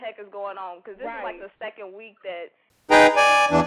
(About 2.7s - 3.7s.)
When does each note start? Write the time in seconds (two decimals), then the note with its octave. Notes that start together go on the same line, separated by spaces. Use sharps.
2.91 D#4 G#4 B4 G5 A#5
3.16 D5 G#5
3.51 E2 E3 D4